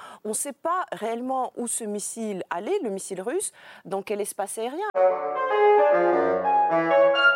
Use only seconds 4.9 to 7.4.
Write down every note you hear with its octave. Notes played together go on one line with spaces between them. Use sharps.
F#3
D3
C5
G#4
D4
F3
F#2
G#5
E3
C#5
F6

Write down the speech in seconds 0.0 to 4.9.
On ne sait pas réellement où ce missile allait, le missile russe, dans quel espace aérien?